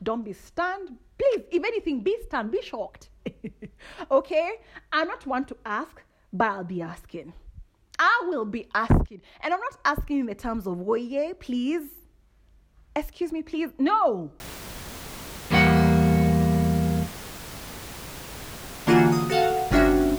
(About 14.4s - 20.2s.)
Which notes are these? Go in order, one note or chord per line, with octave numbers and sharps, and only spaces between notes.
E2 G3 A#3 D4 F#5
D3 E3 A#3 F4 F#4 G#4
D#6
F#4 A4 F5 F#5
G1 C3 C#4 D4 F#4 E5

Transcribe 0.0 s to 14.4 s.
Don't be stunned. Please, if anything, be stunned. Be shocked. okay? I'm not one to ask, but I'll be asking. I will be asking. And I'm not asking in the terms of, oh, yeah, please. Excuse me, please. No.